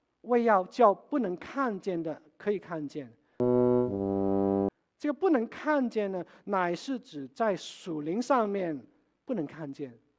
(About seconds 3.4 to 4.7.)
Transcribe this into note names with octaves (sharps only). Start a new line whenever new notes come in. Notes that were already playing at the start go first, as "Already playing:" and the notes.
Already playing: B2
G2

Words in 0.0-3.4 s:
为要叫不能看见的可以看见。”